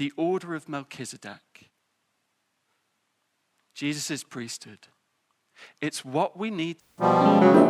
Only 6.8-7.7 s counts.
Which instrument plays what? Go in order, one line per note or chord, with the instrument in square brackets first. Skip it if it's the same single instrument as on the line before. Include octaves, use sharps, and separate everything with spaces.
[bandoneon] B2 F3 G3
[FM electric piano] G#3 C#4
[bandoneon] C#3 [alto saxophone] F#3
[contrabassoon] A#1 [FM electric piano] E5 G5